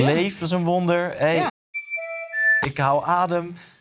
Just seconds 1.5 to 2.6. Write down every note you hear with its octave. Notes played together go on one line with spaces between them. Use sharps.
D7
E5
A6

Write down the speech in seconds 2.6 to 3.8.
Ik hou adem.